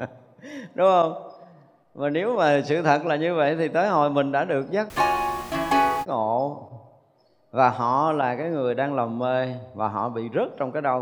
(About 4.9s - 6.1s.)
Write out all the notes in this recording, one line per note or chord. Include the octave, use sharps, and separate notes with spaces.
A#3 F4 F#4 C#5 D#5 G#5
E3 C#4 E4
A3 C#4 F#4 G#4 B4 G#5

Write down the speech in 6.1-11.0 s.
ngộ, và họ là cái người đang lầm mê, và họ bị rớt trong cái đau